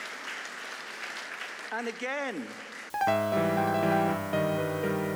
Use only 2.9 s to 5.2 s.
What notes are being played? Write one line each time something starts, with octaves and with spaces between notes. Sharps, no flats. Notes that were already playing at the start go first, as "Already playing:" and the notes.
G#5
G5
G#2 E5
E3 G3 E5
G#2 G5
G5
E5
E3 G3
G5
G2 E5
D#3 G3 D#5
G2 B4
D#3 G3 A#4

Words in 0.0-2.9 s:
and again,